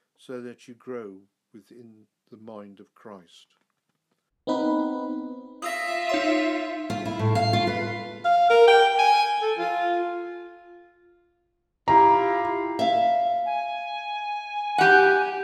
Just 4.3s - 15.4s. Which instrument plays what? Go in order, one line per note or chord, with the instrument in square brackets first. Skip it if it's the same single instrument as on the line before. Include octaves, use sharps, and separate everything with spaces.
[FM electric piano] B3 C4 D#4 B4
[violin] F4 E5 [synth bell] D#6 E6 A#6
[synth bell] D#4 C#5 C6
[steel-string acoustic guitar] F4
E4
A2
F5
F4
B4
[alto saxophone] F5
A#4
G5
G#5
A4
F4
[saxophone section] E4 F4 G4 [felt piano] A#5
[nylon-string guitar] E5 F5
[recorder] G#5
[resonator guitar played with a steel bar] G4 F#5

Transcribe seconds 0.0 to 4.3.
so that you grow within the mind of Christ.